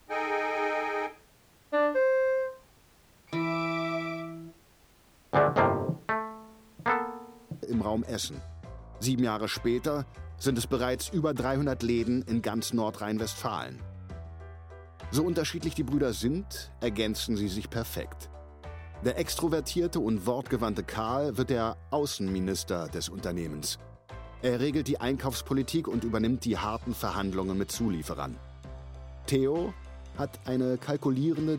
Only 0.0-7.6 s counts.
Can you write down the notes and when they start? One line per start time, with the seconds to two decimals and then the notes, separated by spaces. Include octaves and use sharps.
0.10 D#4 G#4 A4 D#5 G5 G#5
1.73 D4
1.95 C5
3.33 E3 E5 D6 D7
5.33 D2 A#2 D3 G#3 A3
5.56 G1 F2 A2 C3 F3 A#3
6.09 A3
6.86 A#3 B3 A4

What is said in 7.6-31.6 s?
im Raum Essen. Sieben Jahre später sind es bereits über 300 Läden in ganz Nordrhein-Westfalen. So unterschiedlich die Brüder sind, ergänzen sie sich perfekt. Der extrovertierte und wortgewandte Karl wird der Außenminister des Unternehmens. Er regelt die Einkaufspolitik und übernimmt die harten Verhandlungen mit Zulieferern. Theo hat eine kalkulierende,